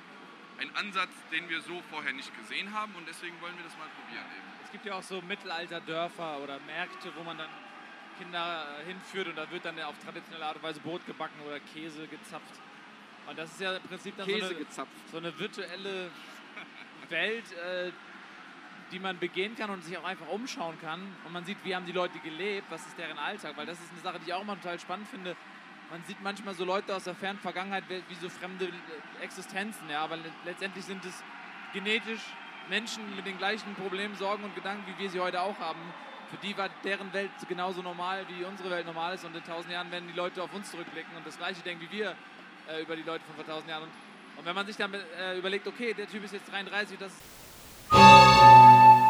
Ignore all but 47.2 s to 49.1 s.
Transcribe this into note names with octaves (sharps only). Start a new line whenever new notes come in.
C2 C#5 A5 D#6
B2 A5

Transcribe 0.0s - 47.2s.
ein Ansatz, den wir so vorher nicht gesehen haben und deswegen wollen wir das mal probieren eben. Es gibt ja auch so Mittelalterdörfer oder Märkte, wo man dann Kinder äh, hinführt und da wird dann auf traditionelle Art und Weise Brot gebacken oder Käse gezapft. Und das ist ja im Prinzip dann Käse so, eine, gezapft. so eine virtuelle Welt, äh, die man begehen kann und sich auch einfach umschauen kann. Und man sieht, wie haben die Leute gelebt, was ist deren Alltag. Weil das ist eine Sache, die ich auch immer total spannend finde. Man sieht manchmal so Leute aus der fernen Vergangenheit wie so fremde äh, Existenzen. Ja, aber le- letztendlich sind es genetisch Menschen mit den gleichen Problemen, Sorgen und Gedanken, wie wir sie heute auch haben. Für die war deren Welt genauso normal, wie unsere Welt normal ist. Und in tausend Jahren werden die Leute auf uns zurückblicken und das Gleiche denken wie wir äh, über die Leute von vor tausend Jahren. Und, und wenn man sich dann äh, überlegt, okay, der Typ ist jetzt 33, das ist